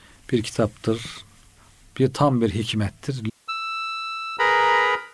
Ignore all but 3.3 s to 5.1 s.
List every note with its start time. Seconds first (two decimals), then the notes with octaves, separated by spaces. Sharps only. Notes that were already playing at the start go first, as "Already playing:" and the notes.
3.48 E6
4.39 G#4 A#4 B4 A#5 B5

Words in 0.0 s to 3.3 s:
bir kitaptır. Bir tam bir hikmettir.